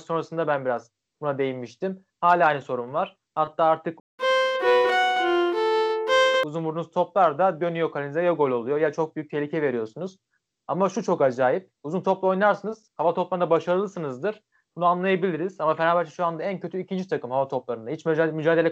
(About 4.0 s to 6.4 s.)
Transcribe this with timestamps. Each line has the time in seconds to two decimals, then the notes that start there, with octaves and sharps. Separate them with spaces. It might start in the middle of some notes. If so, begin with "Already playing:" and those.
4.21 C5
4.61 F#4 B4
4.91 F#5
5.20 F4
5.54 A4
6.08 C5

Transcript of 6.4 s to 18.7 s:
uzun vurduğunuz toplar da dönüyor kalenize ya gol oluyor ya çok büyük tehlike veriyorsunuz. Ama şu çok acayip. Uzun topla oynarsınız. Hava toplarında başarılısınızdır. Bunu anlayabiliriz. Ama Fenerbahçe şu anda en kötü ikinci takım hava toplarında. Hiç mücadele